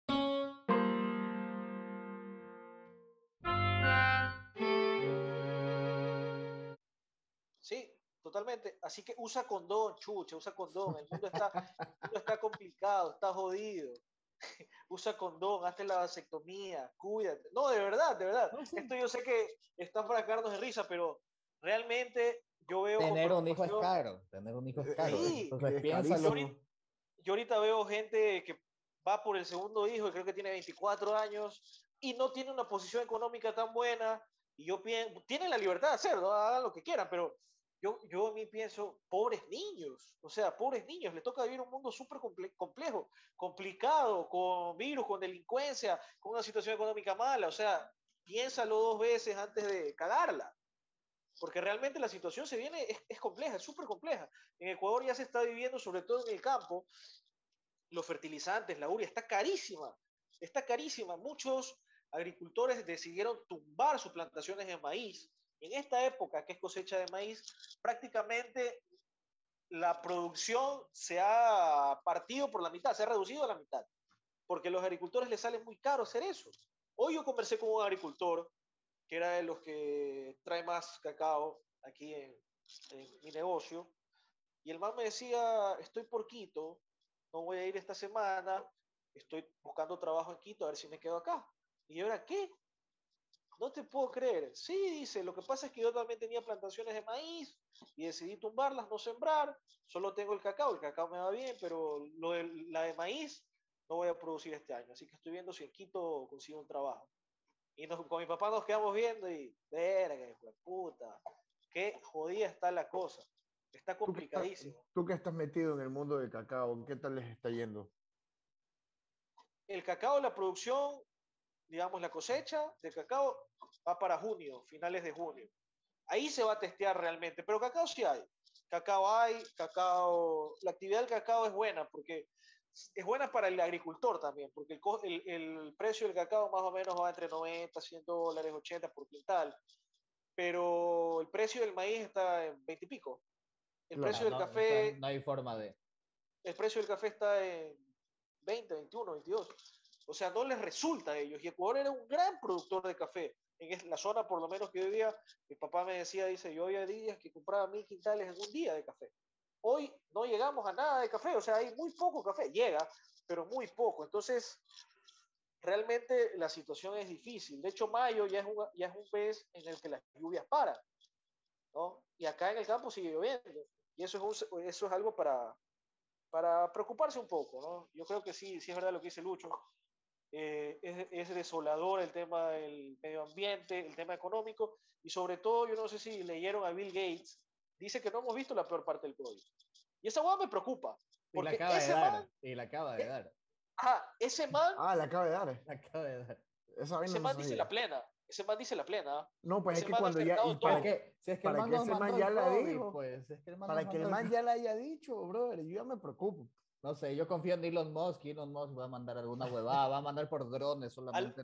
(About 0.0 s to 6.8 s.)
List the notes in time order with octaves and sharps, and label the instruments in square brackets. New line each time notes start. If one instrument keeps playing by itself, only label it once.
[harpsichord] C#4
[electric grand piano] F3 A#3 C5 [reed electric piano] G3 [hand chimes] A#4 C6
[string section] G1 [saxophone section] F4 [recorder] E6
[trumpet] C4 [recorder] F#6
[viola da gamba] A3 G4 A4
C#3 A#4